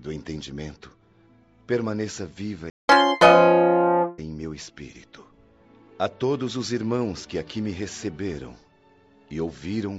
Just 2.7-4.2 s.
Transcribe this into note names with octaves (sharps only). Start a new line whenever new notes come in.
F3 C#4 C6
F3 B3 C#4 D#5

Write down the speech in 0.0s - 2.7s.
do entendimento permaneça viva